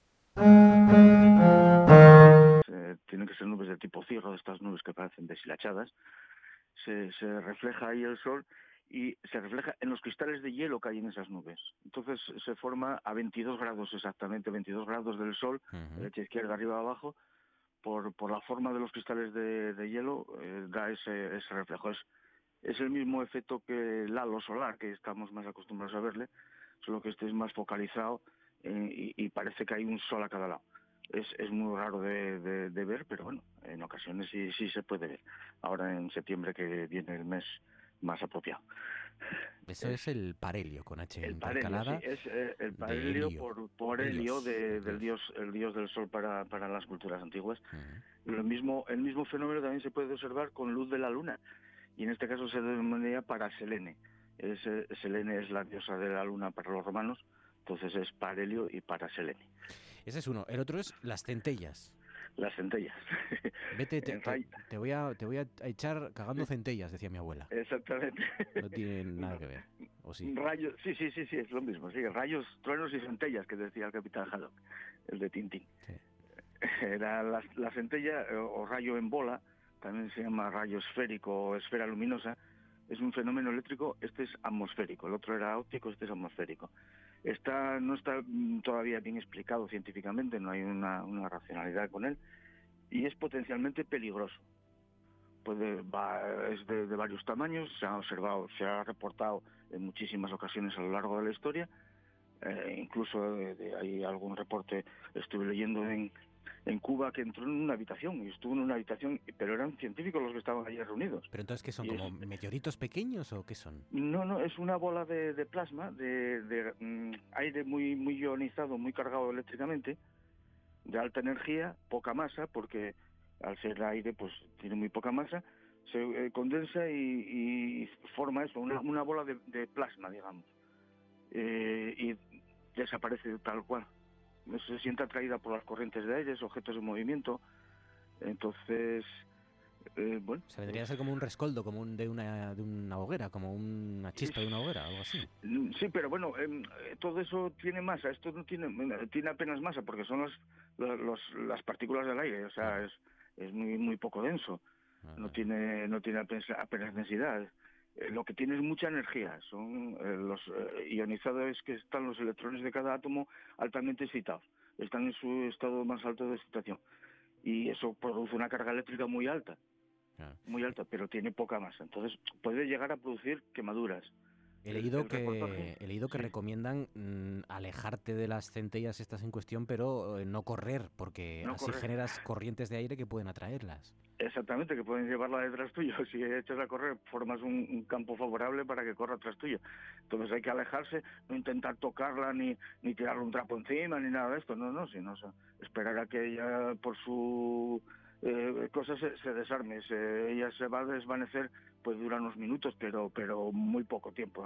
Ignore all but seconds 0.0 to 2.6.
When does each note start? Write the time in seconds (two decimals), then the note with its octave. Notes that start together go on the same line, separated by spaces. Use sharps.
0.38 G#3
0.88 G#3
1.37 F3
1.88 D#3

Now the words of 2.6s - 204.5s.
Eh, tienen que ser nubes de tipo ciego, estas nubes que parecen deshilachadas. Se, se refleja ahí el sol y se refleja en los cristales de hielo que hay en esas nubes. Entonces se forma a 22 grados exactamente, 22 grados del sol, derecha, izquierda, arriba, abajo, por, por la forma de los cristales de, hielo, eh, da ese, ese reflejo. Es, es el mismo efecto que el halo solar, que estamos más acostumbrados a verle, solo que este es más focalizado eh, y, parece que hay un sol a cada lado. Es, es muy raro de, de, ver, pero bueno, en ocasiones sí, sí se puede ver. Ahora en septiembre que viene el mes más apropiado. Eso es el parelio con H el parelio, es eh, el parelio por, por helio del dios el dios del sol para, para las culturas antiguas. Lo mismo el mismo fenómeno también se puede observar con luz de la luna y en este caso se denomina para Selene. Es, eh, Selene es la diosa de la luna para los romanos, entonces es parelio y para Selene. Ese es uno. El otro es las centellas las centellas. Vete, te, voy a, te voy a echar cagando centellas, decía mi abuela. Exactamente. No tiene nada que ver, ¿o sí? Rayos, sí, sí, sí, sí, es lo mismo. Sí, rayos, truenos y centellas, que decía el capitán Haddock, el de Tintín. Era la, la centella eh, o rayo en bola, también se llama rayo esférico o esfera luminosa, es un fenómeno eléctrico, este es atmosférico, el otro era óptico, este es atmosférico. Está, no está mm, todavía bien explicado científicamente, no hay una, racionalidad con él, y es potencialmente peligroso. Puede, es de, varios tamaños, se ha observado, se ha reportado en muchísimas ocasiones a lo largo de la historia, eh, incluso hay algún reporte, estuve leyendo en, en Cuba que entró en una habitación y estuvo en una habitación, pero eran científicos los que estaban allí reunidos. ¿Pero entonces qué son? ¿Como meteoritos pequeños o qué son? No, no, es una bola de, plasma, de, mm, aire muy, muy ionizado, muy cargado eléctricamente, de alta energía, poca masa, porque al ser aire pues tiene muy poca masa, se eh, condensa y, forma eso, una, una bola de, plasma, digamos. Eh, y desaparece tal cual se siente atraída por las corrientes de aire, objetos de movimiento. Entonces, Eh, bueno, se vendría a ser como un rescoldo, como un, de, una, de una hoguera, como una chispa de una hoguera, algo así. Sí, pero bueno, em, eh, todo eso tiene masa, esto no tiene, tiene apenas masa porque son los, las partículas del aire, o sea, es, es muy, muy poco denso, no tiene, no tiene apenas, densidad. Eh, lo que tiene es mucha energía, son los ionizados que están los electrones de cada átomo altamente excitados, están en su estado más alto de excitación y eso produce una carga eléctrica muy alta muy alta, pero tiene poca masa. Entonces puede llegar a producir quemaduras. He leído, que, he leído que recomiendan mm, alejarte de las centellas estas en cuestión, pero eh, no correr, porque así generas corrientes de aire que pueden atraerlas. Exactamente, que pueden llevarla detrás tuyo. Si echas a correr, formas un, campo favorable para que corra tras tuyo. Entonces hay que alejarse, no intentar tocarla ni, ni tirarle un trapo encima ni nada de esto. No, no, sino esperar a que ella por su eh, cosas se, desarme, ella se va a desvanecer, pues dura unos minutos, pero pero muy poco tiempo.